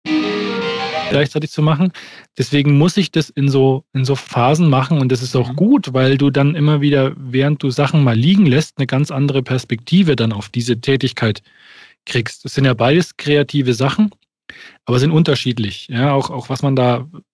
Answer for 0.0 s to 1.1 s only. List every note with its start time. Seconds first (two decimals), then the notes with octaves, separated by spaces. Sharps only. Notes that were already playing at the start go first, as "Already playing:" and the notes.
0.06 B3 D#4 G4
0.22 G3 A#3 G#4
0.46 A#4
0.62 G4 C5
0.78 B4 C#5 G5
0.93 G#4 D5 D#5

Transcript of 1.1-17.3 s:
gleichzeitig zu machen. Deswegen muss ich das in so, in so Phasen machen und das ist auch mhm. gut, weil du dann immer wieder, während du Sachen mal liegen lässt, eine ganz andere Perspektive dann auf diese Tätigkeit kriegst. Das sind ja beides kreative Sachen, aber sind unterschiedlich. Ja, auch, auch was man da,